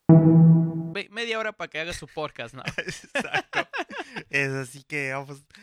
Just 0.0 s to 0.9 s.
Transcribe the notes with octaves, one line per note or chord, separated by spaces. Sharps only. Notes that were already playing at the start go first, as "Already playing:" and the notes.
E3